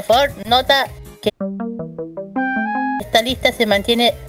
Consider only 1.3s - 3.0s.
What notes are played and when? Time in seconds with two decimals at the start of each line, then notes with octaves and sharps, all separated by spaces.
1.40 G3
1.60 A#3
1.79 E3
1.99 E3
2.17 G3
2.36 C4 G5
2.56 A3
2.66 G#5
2.75 C4